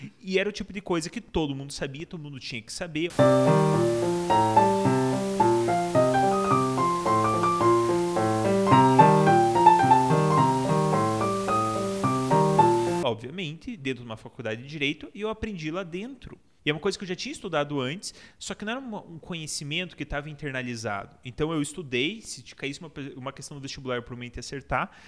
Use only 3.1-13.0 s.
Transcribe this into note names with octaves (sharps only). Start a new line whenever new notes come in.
C3 D5
D#3 G3
A#2
F3
A2 A#5
G3 A5
C3
G3
A#2 A5
F3 F5
C3 D#5
G5
G3
D#6
D#6
C3 D6
F3 C6
A2 C6
D6
F3
D6
A#2 C6
F3
A2
G3
C6
C3 A#5
D#3 G3 A5
A#2 G5
F3 A#5
A5
C3 G5
A5
D#3 G3
C6
C3 A#5
D#3 G3
A2 C6
G3 D6
A2 D#6
G3
C3 D6
D#3 G3 A#5
A#2 A5
F3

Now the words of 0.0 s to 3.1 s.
E era o tipo de coisa que todo mundo sabia, todo mundo tinha que saber,